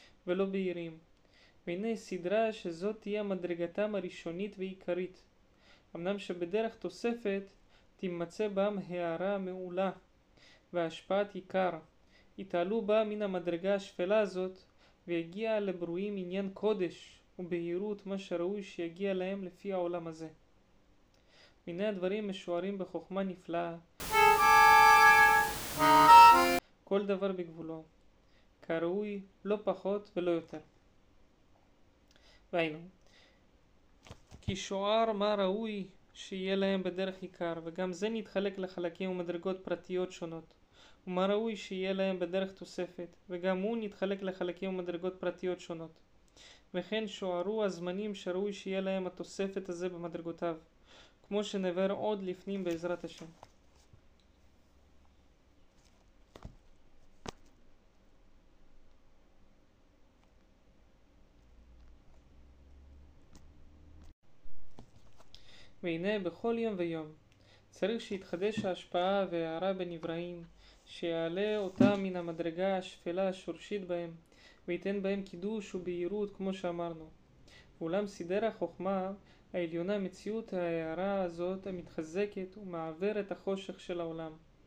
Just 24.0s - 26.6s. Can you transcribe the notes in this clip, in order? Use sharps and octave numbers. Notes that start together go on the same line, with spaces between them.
G#4 A4
A4 G#5 D6
D3 D#4
A#4 A#5 E6
C4 F4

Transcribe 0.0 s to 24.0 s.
ולא בהירים. והנה סדרה שזאת תהיה מדרגתם הראשונית ועיקרית. אמנם שבדרך תוספת תימצא בם הערה מעולה והשפעת עיקר. יתעלו בה מן המדרגה השפלה הזאת ויגיע לברואים עניין קודש ובהירות מה שראוי שיגיע להם לפי העולם הזה. הנה הדברים משוערים בחוכמה נפלאה,